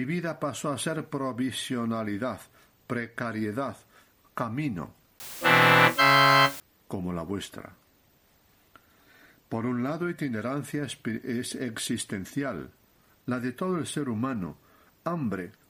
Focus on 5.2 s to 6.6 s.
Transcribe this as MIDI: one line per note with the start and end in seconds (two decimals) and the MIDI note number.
5.43 5.87 47
5.43 5.87 52
5.43 5.87 60
5.43 5.87 62
5.98 6.45 49
5.98 6.45 76
5.98 6.45 84
5.98 6.45 91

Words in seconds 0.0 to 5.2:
vida pasó a ser provisionalidad, precariedad, camino,